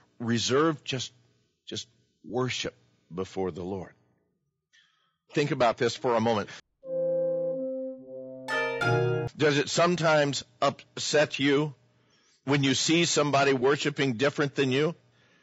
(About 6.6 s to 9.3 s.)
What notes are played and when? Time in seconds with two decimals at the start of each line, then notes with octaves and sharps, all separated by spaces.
6.85 E3 C4 C5
7.52 C4
8.00 C3
8.48 A#4 D#5 A5
8.81 B2 D#3 D#4 F4 F#4 F5 G#5